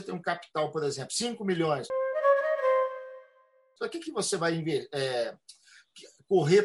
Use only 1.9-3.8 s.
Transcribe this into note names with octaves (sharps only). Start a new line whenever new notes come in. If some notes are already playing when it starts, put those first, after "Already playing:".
Already playing: C5
D#5
C#5
C#5
D#5
C#5
C5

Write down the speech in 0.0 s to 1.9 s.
tem um capital, por exemplo, 5 milhões,